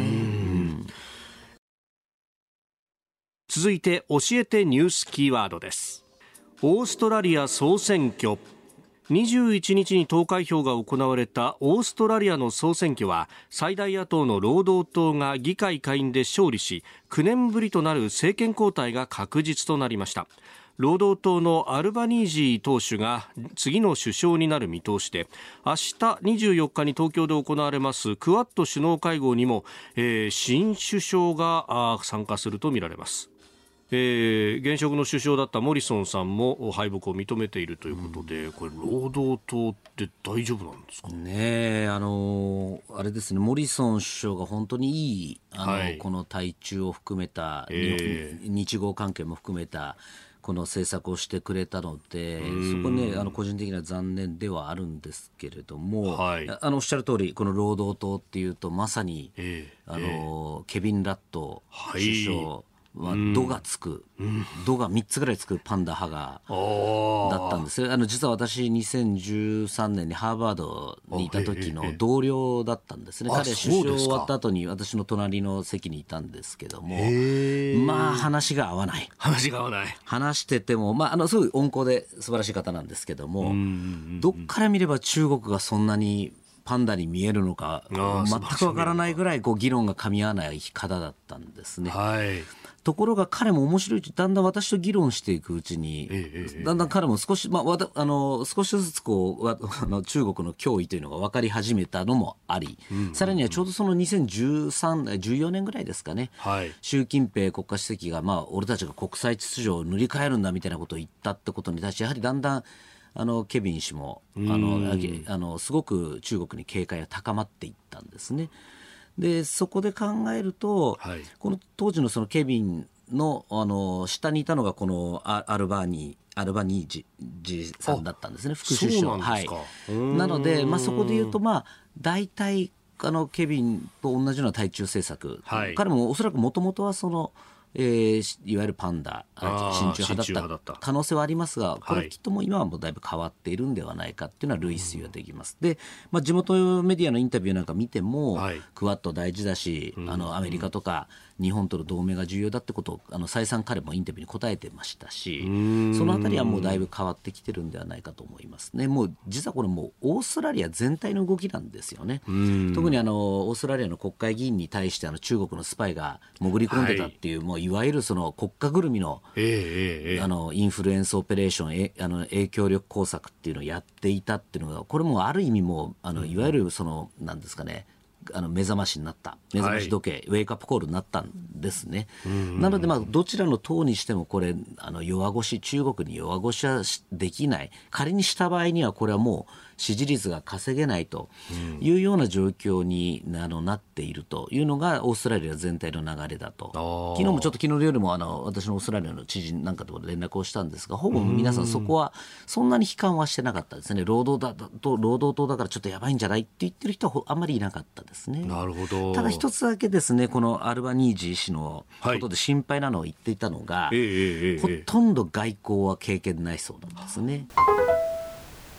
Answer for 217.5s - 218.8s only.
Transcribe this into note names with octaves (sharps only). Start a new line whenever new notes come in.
C6
G#4
B4
E5